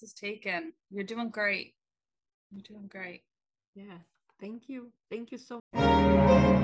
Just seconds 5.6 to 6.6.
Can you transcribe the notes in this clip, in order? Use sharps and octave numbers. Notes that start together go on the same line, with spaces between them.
D#2 C#3 G3 A#4
C5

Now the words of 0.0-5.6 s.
is taken. You're doing great. You're doing great. Yeah. Thank you. Thank you so